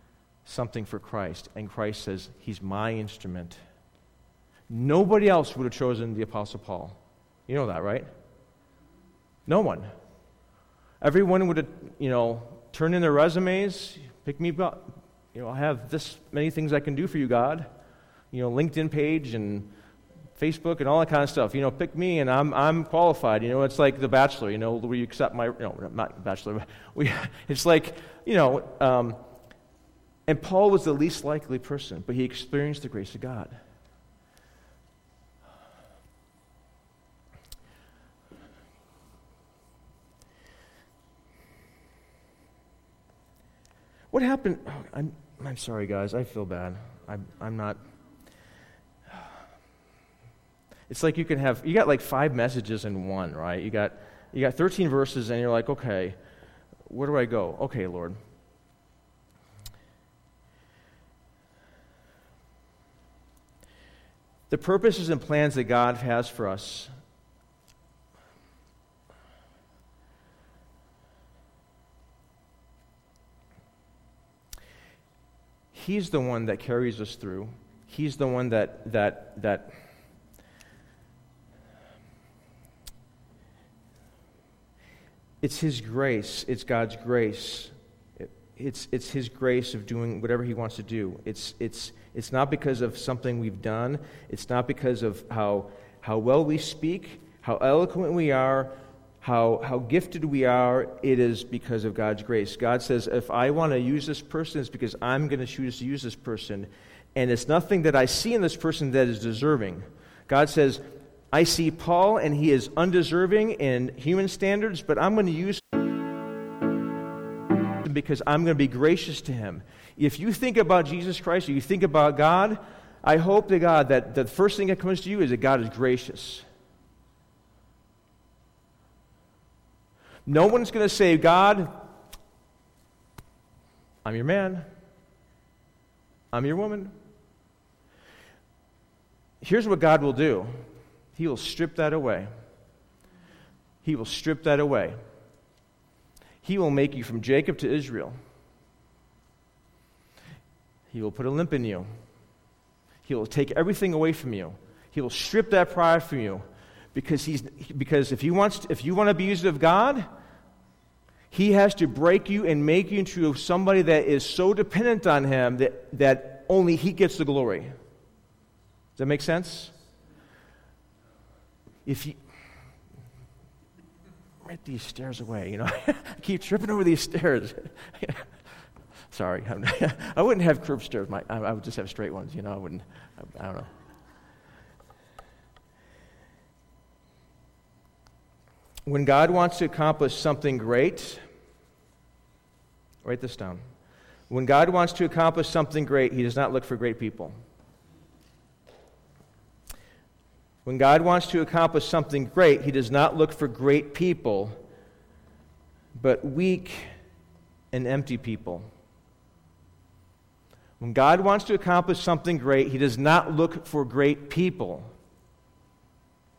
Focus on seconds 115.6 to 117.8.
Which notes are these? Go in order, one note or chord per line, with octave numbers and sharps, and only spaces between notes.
E3 A3 C#4
E3 A3 C#4
A2 E3 G3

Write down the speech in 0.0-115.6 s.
something for Christ. And Christ says, He's my instrument. Nobody else would have chosen the Apostle Paul. You know that, right? No one. Everyone would have, you know, turn in their resumes, pick me up. You know, I have this many things I can do for you, God. You know, LinkedIn page and Facebook and all that kind of stuff. You know, pick me and I'm, I'm qualified. You know, it's like The Bachelor, you know, where you accept my, no, not Bachelor, we, it's like, you know, um, and Paul was the least likely person, but he experienced the grace of God. What happened? Oh, I'm, I'm sorry, guys. I feel bad. I'm, I'm not. It's like you can have, you got like five messages in one, right? You got, you got 13 verses, and you're like, okay, where do I go? Okay, Lord. The purposes and plans that God has for us He's the one that carries us through. He's the one that, that, that, it's His grace, it's God's grace it's, it's His grace of doing whatever He wants to do. It's, it's, it's not because of something we've done, it's not because of how, how well we speak, how eloquent we are, how, how gifted we are. It is because of God's grace. God says, if I want to use this person, it's because I'm going to choose to use this person. And it's nothing that I see in this person that is deserving. God says, I see Paul, and he is undeserving in human standards, but I'm going to use